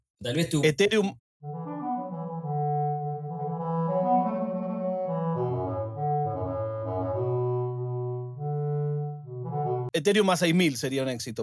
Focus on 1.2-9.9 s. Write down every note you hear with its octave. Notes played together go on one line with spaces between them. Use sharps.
D3
E3
D4
B3
F#3
E3
E3
D3
D3
D3
E3
D3
E3
E3
F#3
B3
F#3
A3
F#3
A3
F#3
A3
F#3
A3
F#3
E3
B2
F#2
A2
D3
A2
F#2
A2
F#2
A2
B2
B2
D3
B2
E3
D3
B2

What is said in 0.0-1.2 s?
Tal vez tú. Ethereum,